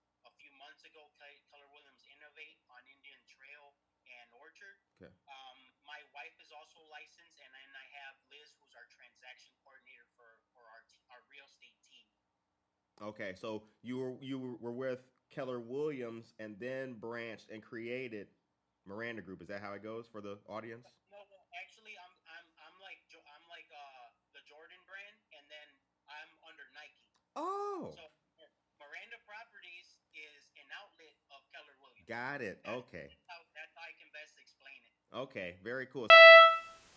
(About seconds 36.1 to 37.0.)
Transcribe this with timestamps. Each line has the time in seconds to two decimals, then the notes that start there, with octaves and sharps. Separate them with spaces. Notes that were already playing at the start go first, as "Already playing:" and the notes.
Already playing: E5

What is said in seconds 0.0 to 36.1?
a few months ago. Keller Williams Innovate on Indian Trail and Orchard. Okay. Um, my wife is also licensed, and then I have Liz, who's our transaction coordinator for, for our t- our real estate team. Okay, so you were you were with Keller Williams and then branched and created Miranda Group. Is that how it goes for the audience? No, actually, I'm I'm I'm like I'm like uh the Jordan brand, and then I'm under Nike. Oh, So Miranda Properties is an outlet of Keller Williams. got it. That's- Okay, That's how, that's how I can best explain it. okay, very cool.